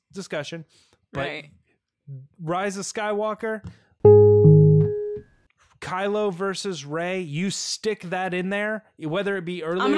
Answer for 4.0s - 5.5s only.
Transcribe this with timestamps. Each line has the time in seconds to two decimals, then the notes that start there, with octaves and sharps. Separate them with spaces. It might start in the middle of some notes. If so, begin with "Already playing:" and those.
4.05 G#2 G#4
4.44 D#3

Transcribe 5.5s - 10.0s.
Kylo versus Rey, you stick that in there, whether it be early I'm in the